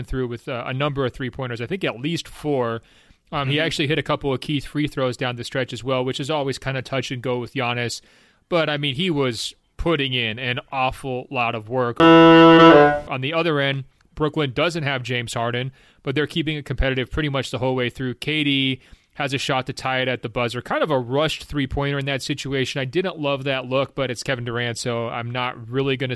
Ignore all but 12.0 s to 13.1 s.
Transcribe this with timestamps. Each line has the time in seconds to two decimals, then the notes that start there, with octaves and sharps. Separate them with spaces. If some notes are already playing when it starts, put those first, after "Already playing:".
Already playing: E3
12.59 E3
12.71 D3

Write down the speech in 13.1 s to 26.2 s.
On the other end, Brooklyn doesn't have James Harden, but they're keeping it competitive pretty much the whole way through. KD has a shot to tie it at the buzzer. Kind of a rushed three pointer in that situation. I didn't love that look, but it's Kevin Durant, so I'm not really going to